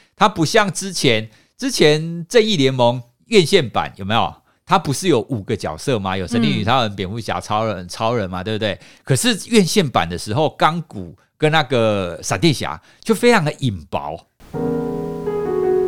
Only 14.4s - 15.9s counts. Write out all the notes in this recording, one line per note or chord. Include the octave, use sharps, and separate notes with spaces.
E2 C#3 G#3 B3 A#4
G#4
G#4
F#4
F#4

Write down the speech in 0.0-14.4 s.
它不像之前之前正义联盟院线版有没有？他不是有五个角色吗？有神力女超人、蝙蝠侠、超人、超人嘛，对不对？可是院线版的时候，钢骨跟那个闪电侠就非常的隐薄。